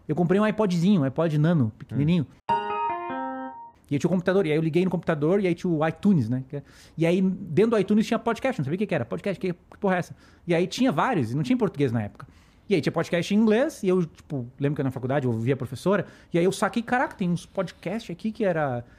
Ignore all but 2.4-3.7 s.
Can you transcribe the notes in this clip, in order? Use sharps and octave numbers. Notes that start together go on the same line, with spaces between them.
G#3 A#5
G#4
F4
C4